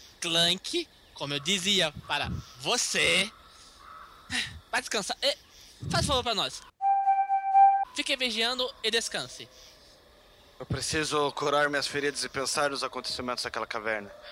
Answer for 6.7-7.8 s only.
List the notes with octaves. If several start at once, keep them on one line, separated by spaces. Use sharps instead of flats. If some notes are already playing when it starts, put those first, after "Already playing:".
G5
G5
G5
G5